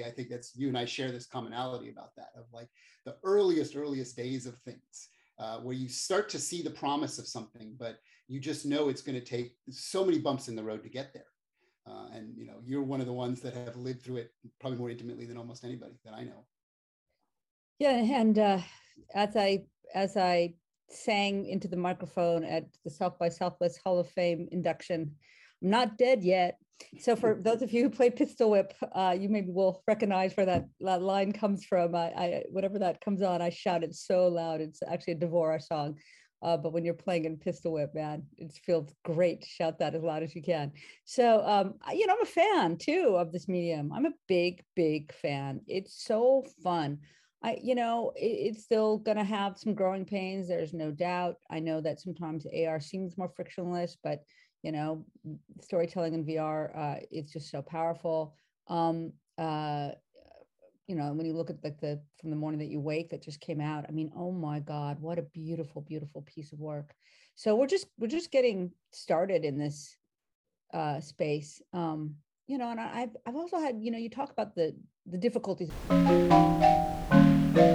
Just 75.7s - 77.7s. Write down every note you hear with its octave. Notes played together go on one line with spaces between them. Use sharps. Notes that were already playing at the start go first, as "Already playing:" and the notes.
F3 C#4 C#5
F4 C5 G#5
E3 D#4 D5 F5 G5 B5
D#5 F#5 G5
D#3 G3 A#3 C#4 C#5
F3 E4 B4 C#5 D#5 F5